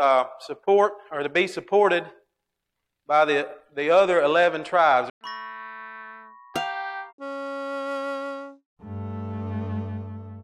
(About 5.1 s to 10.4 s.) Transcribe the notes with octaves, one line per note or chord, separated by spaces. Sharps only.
A3 B5 C#6 A#6
G4 F5 G5 A#5
C#4
G2 A3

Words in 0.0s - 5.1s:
uh, support or to be supported by the, the other 11 tribes.